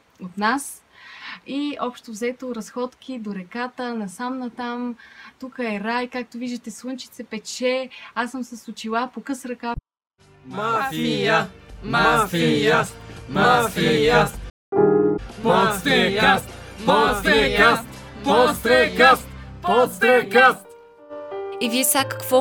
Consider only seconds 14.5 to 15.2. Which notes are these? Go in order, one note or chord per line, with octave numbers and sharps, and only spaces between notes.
G4
G2 D#3 F4 G#4